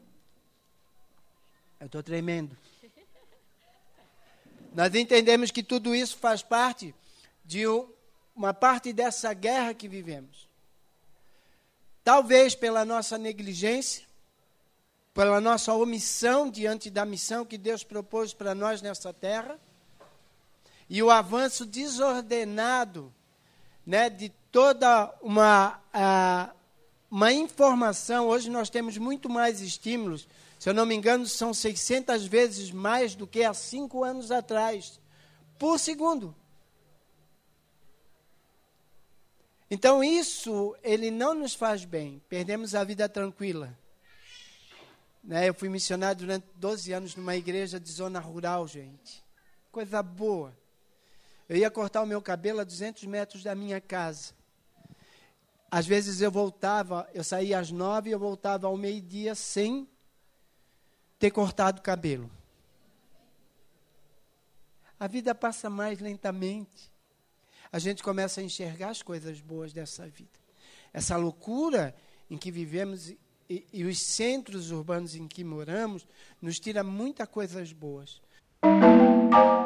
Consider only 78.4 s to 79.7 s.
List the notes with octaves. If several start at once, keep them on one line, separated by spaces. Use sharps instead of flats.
G3 D#4 E5
A#3 B3 E4 B4 E5 A5
G5
C5 D#5 F#5 G#5 A#5 D6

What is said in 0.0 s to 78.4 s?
Eu estou tremendo. Nós entendemos que tudo isso faz parte de uma parte dessa guerra que vivemos. Talvez pela nossa negligência, pela nossa omissão diante da missão que Deus propôs para nós nessa terra, e o avanço desordenado né, de toda uma, uh, uma informação. Hoje nós temos muito mais estímulos. Se eu não me engano, são 600 vezes mais do que há cinco anos atrás, por segundo. Então isso, ele não nos faz bem. Perdemos a vida tranquila. Né? Eu fui missionário durante 12 anos numa igreja de zona rural, gente. Coisa boa. Eu ia cortar o meu cabelo a 200 metros da minha casa. Às vezes eu voltava, eu saía às nove e eu voltava ao meio-dia sem ter cortado o cabelo. A vida passa mais lentamente a gente começa a enxergar as coisas boas dessa vida. Essa loucura em que vivemos e, e os centros urbanos em que moramos nos tira muitas coisas boas,